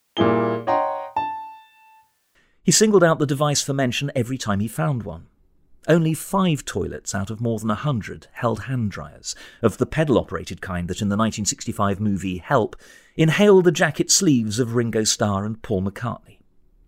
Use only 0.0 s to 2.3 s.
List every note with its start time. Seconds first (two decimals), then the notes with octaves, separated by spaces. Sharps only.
0.17 A#2 G3 A#3 E4 G#4 G7
0.67 C#5 D#5 F#5 G5 A#5 C6
1.16 A5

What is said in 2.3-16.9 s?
he singled out the device for mention every time he found one. Only five toilets out of more than a hundred held hand dryers, of the pedal operated kind that in the 1965 movie Help inhale the jacket sleeves of Ringo Starr and Paul McCartney.